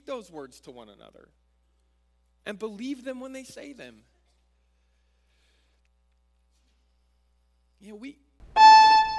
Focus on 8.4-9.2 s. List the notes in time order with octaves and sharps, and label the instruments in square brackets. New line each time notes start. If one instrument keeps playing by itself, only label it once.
[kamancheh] A5